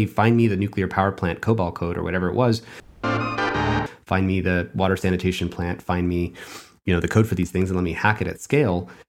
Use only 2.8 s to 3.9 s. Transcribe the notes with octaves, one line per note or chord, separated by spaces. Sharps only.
A2 C4 D4 F4
D#6
D4 F4 G4 A4 B4 G5
D2 A2 G#3 G5 A#5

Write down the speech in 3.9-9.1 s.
find me the water sanitation plant find me you know the code for these things and let me hack it at scale